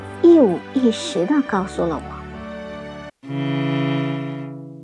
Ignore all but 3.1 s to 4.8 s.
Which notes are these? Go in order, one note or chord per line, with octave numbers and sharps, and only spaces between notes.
C#3 E3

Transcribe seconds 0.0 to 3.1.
一五一十的告诉了我。